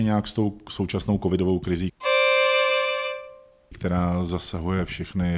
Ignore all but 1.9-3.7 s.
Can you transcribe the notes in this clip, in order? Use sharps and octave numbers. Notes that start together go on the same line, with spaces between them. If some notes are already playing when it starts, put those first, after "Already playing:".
C5 D5